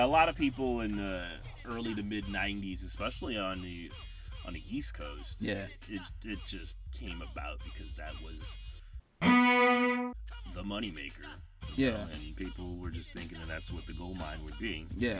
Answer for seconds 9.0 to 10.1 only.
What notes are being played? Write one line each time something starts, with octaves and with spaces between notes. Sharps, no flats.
B3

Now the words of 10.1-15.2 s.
the moneymaker. Yeah. know, and people were just thinking that that's what the gold mine would be. Yeah.